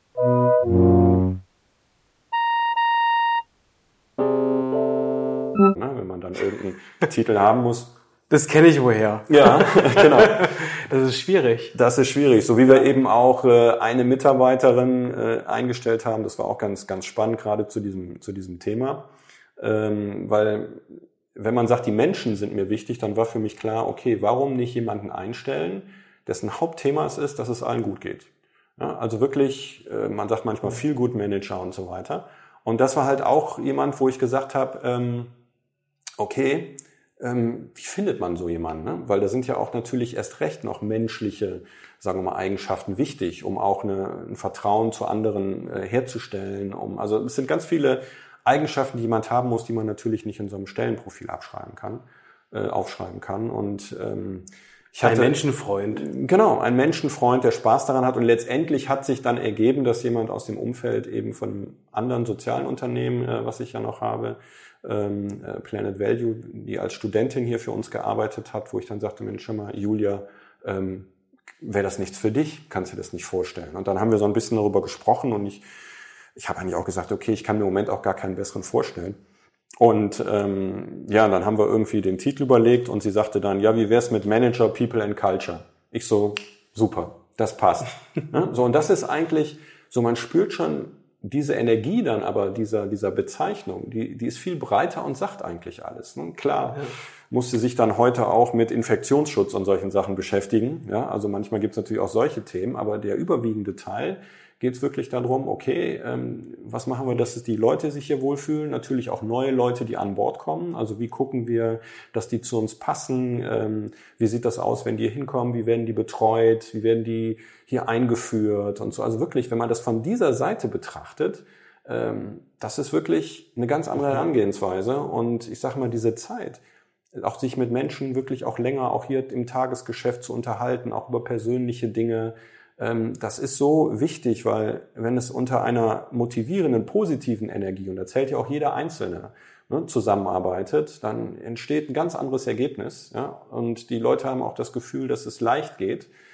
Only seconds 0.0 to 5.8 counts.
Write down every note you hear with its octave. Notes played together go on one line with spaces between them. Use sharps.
B2 B4 D#5
F#2 A#2 F4
A#5
A#5
C3 C4 G#4 D5
A4 D5 E5
G3 G#3 E6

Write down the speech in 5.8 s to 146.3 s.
ne? wenn man dann irgendeinen Titel haben muss. Das kenne ich woher. Ja, genau. Das ist schwierig. Das ist schwierig. So wie wir eben auch äh, eine Mitarbeiterin äh, eingestellt haben, das war auch ganz, ganz spannend, gerade zu diesem, zu diesem Thema. Ähm, weil wenn man sagt, die Menschen sind mir wichtig, dann war für mich klar, okay, warum nicht jemanden einstellen, dessen Hauptthema es ist, dass es allen gut geht. Ja, also wirklich, äh, man sagt manchmal viel gut Manager und so weiter. Und das war halt auch jemand, wo ich gesagt habe, ähm, okay, ähm, wie findet man so jemanden? Ne? Weil da sind ja auch natürlich erst recht noch menschliche, sagen wir mal, Eigenschaften wichtig, um auch eine, ein Vertrauen zu anderen äh, herzustellen. Um, also es sind ganz viele Eigenschaften, die jemand haben muss, die man natürlich nicht in so einem Stellenprofil abschreiben kann, äh, aufschreiben kann. Und ähm, ich hatte, ein Menschenfreund. Genau, ein Menschenfreund, der Spaß daran hat. Und letztendlich hat sich dann ergeben, dass jemand aus dem Umfeld eben von einem anderen sozialen Unternehmen, äh, was ich ja noch habe, ähm, äh, Planet Value, die als Studentin hier für uns gearbeitet hat, wo ich dann sagte, Mensch, schau mal, Julia, ähm, wäre das nichts für dich? Kannst du dir das nicht vorstellen? Und dann haben wir so ein bisschen darüber gesprochen und ich, ich habe eigentlich auch gesagt, okay, ich kann mir im Moment auch gar keinen besseren vorstellen. Und ähm, ja, dann haben wir irgendwie den Titel überlegt und sie sagte dann, ja, wie wär's mit Manager, People and Culture? Ich so, super, das passt. ne? So, und das ist eigentlich, so man spürt schon diese Energie dann aber dieser, dieser Bezeichnung, die, die ist viel breiter und sagt eigentlich alles. Ne? Klar, ja. musste sich dann heute auch mit Infektionsschutz und solchen Sachen beschäftigen. Ja, also manchmal gibt's natürlich auch solche Themen, aber der überwiegende Teil geht es wirklich darum, okay, ähm, was machen wir, dass die Leute sich hier wohlfühlen? Natürlich auch neue Leute, die an Bord kommen. Also wie gucken wir, dass die zu uns passen? Ähm, wie sieht das aus, wenn die hier hinkommen? Wie werden die betreut? Wie werden die hier eingeführt und so? Also wirklich, wenn man das von dieser Seite betrachtet, ähm, das ist wirklich eine ganz andere Herangehensweise. Und ich sage mal, diese Zeit, auch sich mit Menschen wirklich auch länger, auch hier im Tagesgeschäft zu unterhalten, auch über persönliche Dinge, das ist so wichtig, weil wenn es unter einer motivierenden, positiven Energie, und da zählt ja auch jeder Einzelne, ne, zusammenarbeitet, dann entsteht ein ganz anderes Ergebnis. Ja? Und die Leute haben auch das Gefühl, dass es leicht geht,